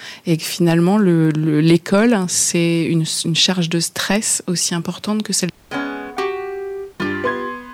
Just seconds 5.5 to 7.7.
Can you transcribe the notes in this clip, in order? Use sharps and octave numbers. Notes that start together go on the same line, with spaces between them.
G#3 B3 C#4
F#4 G4
G2 F4 G4
B3 C6 G#6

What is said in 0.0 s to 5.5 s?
Et que finalement, l'école, le, c'est une, une, charge de stress aussi importante que celle